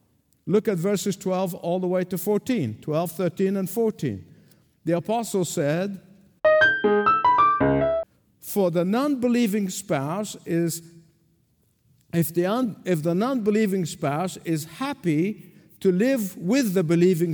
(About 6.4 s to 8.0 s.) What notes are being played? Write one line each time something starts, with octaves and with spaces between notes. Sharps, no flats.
D#5
G6
G#3
E6
B5
D6
C#2
E5